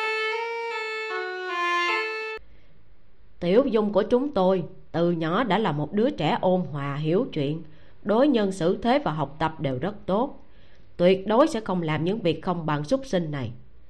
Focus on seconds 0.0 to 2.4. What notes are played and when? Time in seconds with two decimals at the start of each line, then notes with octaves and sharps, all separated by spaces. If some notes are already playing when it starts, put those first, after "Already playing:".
Already playing: A4
0.32 A#4
0.71 A4
1.10 F#4
1.49 F4
1.88 A4